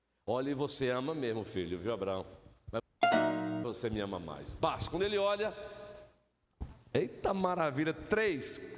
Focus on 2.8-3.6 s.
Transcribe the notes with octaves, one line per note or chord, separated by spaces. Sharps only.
F5
A#2 F#3 A#3 D#4 E5 F#5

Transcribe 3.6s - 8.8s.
você me ama mais. Basta. Quando ele olha, eita maravilha, três.